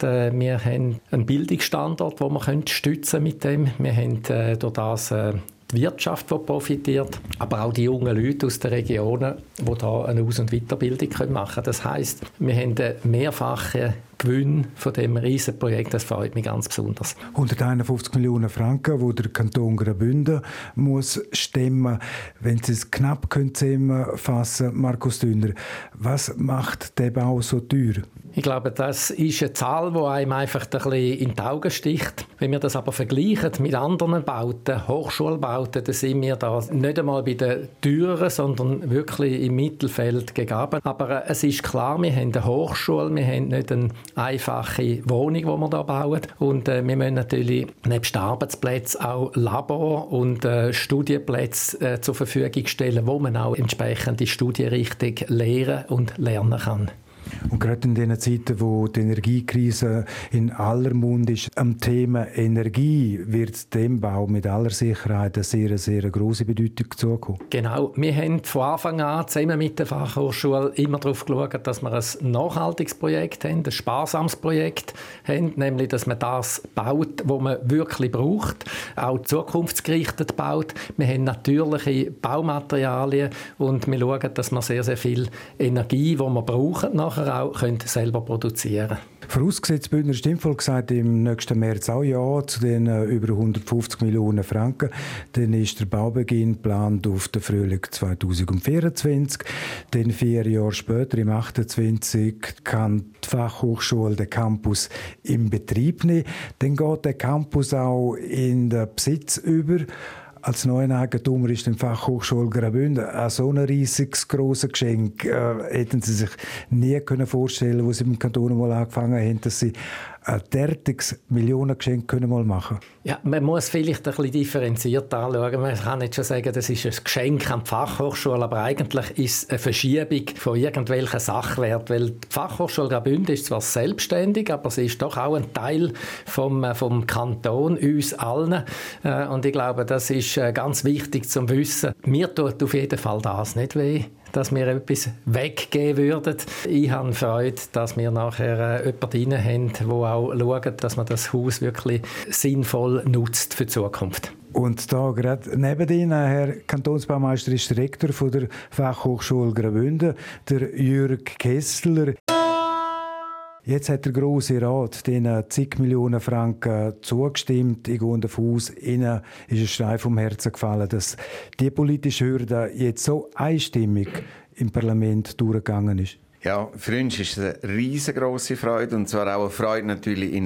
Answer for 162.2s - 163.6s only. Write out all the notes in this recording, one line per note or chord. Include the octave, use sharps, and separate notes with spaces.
E4